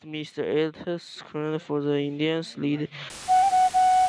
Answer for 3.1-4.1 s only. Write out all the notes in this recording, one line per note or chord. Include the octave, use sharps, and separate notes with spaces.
F#5
G5
F#5
F#5